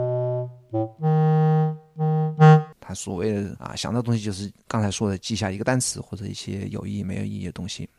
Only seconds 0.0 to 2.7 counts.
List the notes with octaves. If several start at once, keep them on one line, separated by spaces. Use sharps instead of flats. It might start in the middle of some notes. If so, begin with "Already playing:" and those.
Already playing: B2
A2
D#3
D#3
D#3